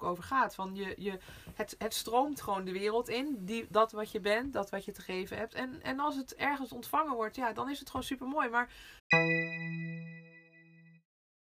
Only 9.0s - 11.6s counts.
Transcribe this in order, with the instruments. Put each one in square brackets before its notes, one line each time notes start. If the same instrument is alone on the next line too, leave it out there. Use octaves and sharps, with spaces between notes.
[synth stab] E3 B6 D#7